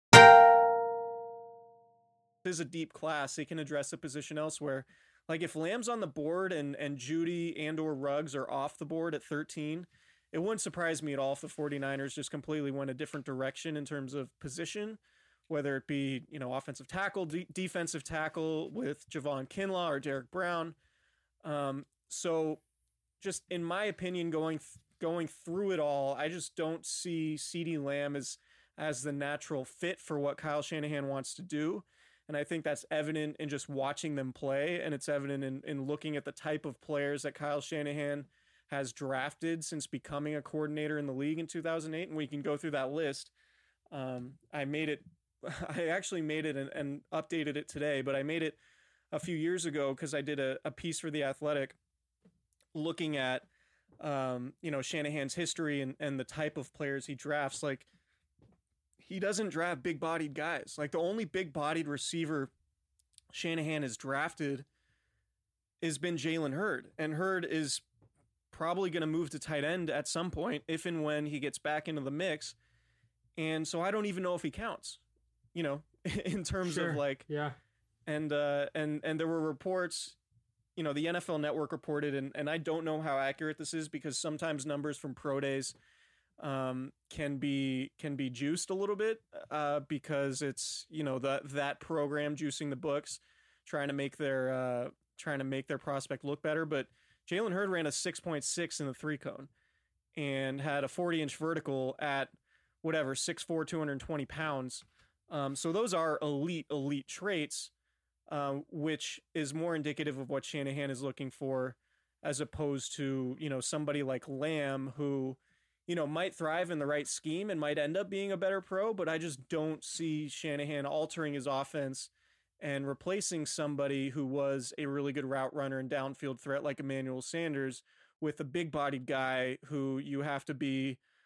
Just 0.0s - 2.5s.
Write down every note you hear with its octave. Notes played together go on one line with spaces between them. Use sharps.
A#4 F5 G5 A#5